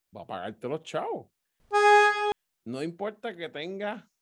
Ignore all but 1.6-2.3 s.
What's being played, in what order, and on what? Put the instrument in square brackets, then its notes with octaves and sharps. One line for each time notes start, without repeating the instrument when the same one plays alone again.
[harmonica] G#4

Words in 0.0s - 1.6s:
va a pagarte los chavos.